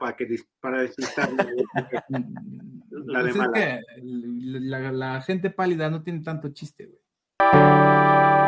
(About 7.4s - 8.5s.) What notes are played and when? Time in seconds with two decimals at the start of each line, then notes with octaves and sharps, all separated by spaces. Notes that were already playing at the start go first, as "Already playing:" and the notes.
Already playing: E4 G4 D5 G5
7.53 D3 F#3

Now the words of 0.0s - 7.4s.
para que para despistar. La de Pues es mala. que la, la gente pálida no tiene tanto chiste, güey.